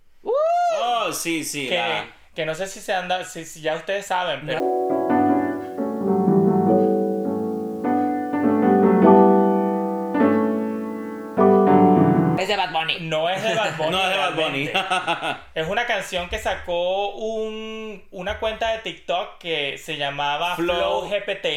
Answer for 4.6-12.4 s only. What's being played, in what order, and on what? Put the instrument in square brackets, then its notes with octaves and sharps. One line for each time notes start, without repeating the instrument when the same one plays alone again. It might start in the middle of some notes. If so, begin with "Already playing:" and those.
Already playing: [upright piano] C#4 E4 [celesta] F#4 B4 D5 F#5
[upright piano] C#4 E4
B3 D4
C#4 E4
A3 C#4
G3
F#3 A3
E3 G3
F#3 A3
[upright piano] G3 B3 [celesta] E4 A4 C#5
[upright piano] A3 C#4
B3 D4
D4
A3 C#4
G3 B3
F#3 A3
[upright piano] G3 B3 [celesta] E4 B4 E5 A5 D6
[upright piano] D4
A3 C#4
[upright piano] G3 B3 [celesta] A4 E5 B5 D6
[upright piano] D3 F#3
C#3 E3
E3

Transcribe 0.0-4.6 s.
Oh, sí, sí. Que, la- que no sé si se anda, si, si ya ustedes saben, no pero